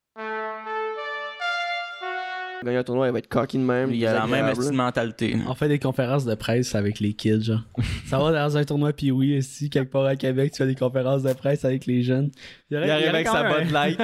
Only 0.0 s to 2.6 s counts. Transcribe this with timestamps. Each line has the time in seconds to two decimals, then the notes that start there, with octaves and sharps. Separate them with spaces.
0.17 A3
0.66 A4
0.97 D5
1.41 F5
2.02 F#4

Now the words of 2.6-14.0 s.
gagner un tournoi, il va être cocky de même. Il y a la même mentalité. On fait des conférences de presse avec les kids, genre. ça va dans un tournoi, puis oui, ici, quelque part à Québec, tu fais des conférences de presse avec les jeunes. Il, y aurait- Il arrive y aurait avec sa bonne light.